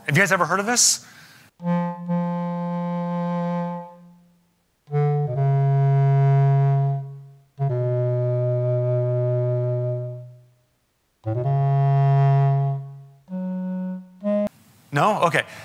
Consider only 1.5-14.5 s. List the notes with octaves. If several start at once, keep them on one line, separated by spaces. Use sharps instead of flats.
F3
F3
D3
B2
C#3
C#3
B2
A2
B2
C#3
F#3
G#3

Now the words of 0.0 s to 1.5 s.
Have you guys ever heard of this?